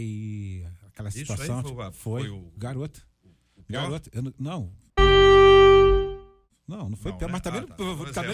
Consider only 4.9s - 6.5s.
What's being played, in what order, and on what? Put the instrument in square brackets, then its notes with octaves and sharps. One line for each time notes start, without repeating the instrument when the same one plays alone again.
[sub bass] F#1 [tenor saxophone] G4